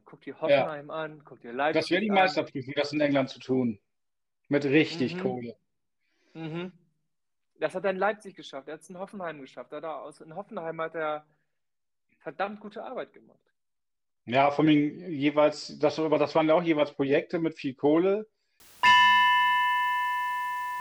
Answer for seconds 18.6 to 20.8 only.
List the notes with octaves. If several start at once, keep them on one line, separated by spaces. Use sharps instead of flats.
B5 A6 C7 E7 F#7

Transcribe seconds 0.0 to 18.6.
Guck dir Hoffenheim ja. an, guck dir Leipzig Das wäre die Meisterprüfung, das in England zu tun. Mit richtig mhm. Kohle. Mhm. Das hat er in Leipzig geschafft, er hat es in Hoffenheim geschafft. Er aus, in Hoffenheim hat er verdammt gute Arbeit gemacht. Ja, von den jeweils, das, aber das waren ja auch jeweils Projekte mit viel Kohle.